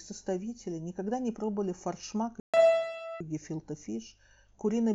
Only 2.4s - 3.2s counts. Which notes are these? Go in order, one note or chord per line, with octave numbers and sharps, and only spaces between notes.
E5